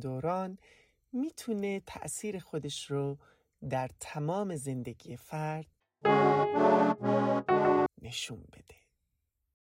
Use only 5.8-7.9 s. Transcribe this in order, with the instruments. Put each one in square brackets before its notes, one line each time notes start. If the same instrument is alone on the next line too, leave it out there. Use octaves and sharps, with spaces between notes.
[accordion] D3 G#3 C#4 F#4 [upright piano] G#4
[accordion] C#3 F#3 A3 D4
B2 G#3 C#4
[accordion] D3 G#3 D4 [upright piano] F#4
[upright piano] F#4